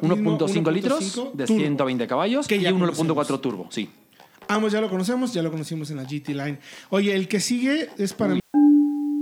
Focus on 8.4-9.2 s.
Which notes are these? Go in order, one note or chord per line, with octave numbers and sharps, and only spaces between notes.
D4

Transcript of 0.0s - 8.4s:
Mismo 1.5 litros de turbo. 120 caballos Que y ya 1.4 conocemos. turbo, sí. Ambos ya lo conocemos, ya lo conocimos en la GT Line. Oye, el que sigue es para Uy.